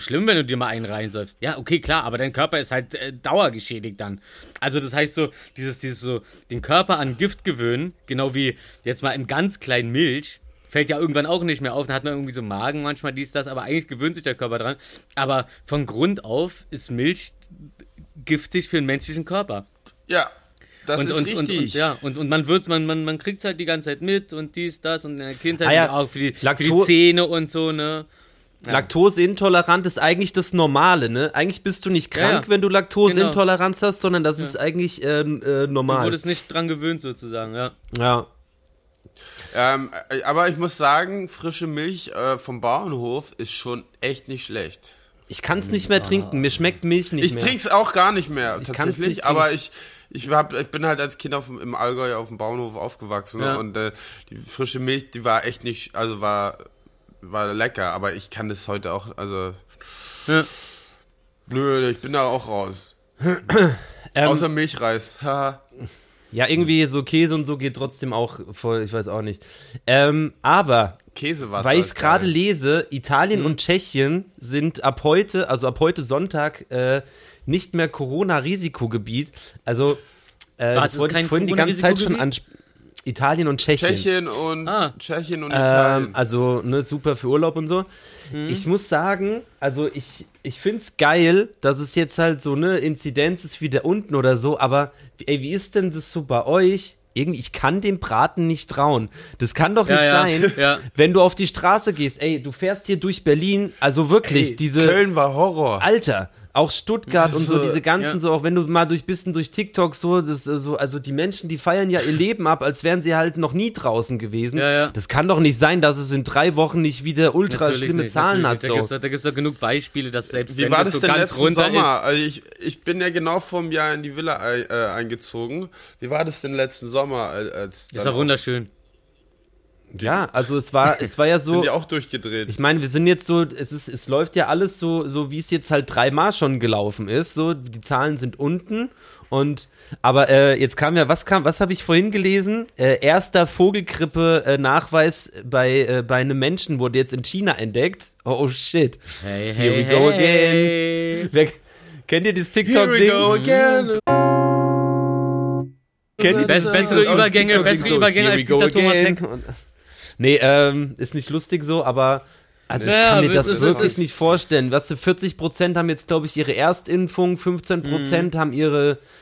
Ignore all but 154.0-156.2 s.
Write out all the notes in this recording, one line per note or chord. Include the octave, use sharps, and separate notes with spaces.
C3 C#4 F4